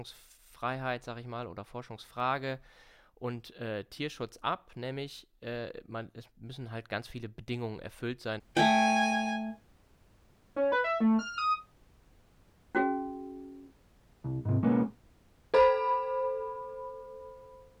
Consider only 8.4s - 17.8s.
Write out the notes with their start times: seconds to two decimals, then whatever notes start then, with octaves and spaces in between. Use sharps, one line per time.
8.57 A3 G5 G#5
10.56 C#4
10.72 B4
10.84 E5
11.00 A3
11.19 F6
11.38 D#6
12.75 C#4 F#4 G#4
14.24 C2
14.45 G#2 C3
14.63 B2 G#3 A#3 B3 C#4
15.54 A4 C5 B5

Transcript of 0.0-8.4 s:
Forschungsfreiheit, sag ich mal, oder Forschungsfrage und äh, Tierschutz ab, nämlich äh, man, es müssen halt ganz viele Bedingungen erfüllt sein,